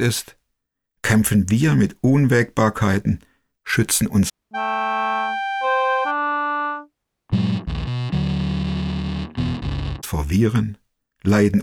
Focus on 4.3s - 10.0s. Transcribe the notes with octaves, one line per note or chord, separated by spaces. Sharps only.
A3 G5
C5
D4
G2 A#2 F#3 G#3
A#1 D#2
B2
D#2 D3 F#3
F#1 E2 B2
G1 C#2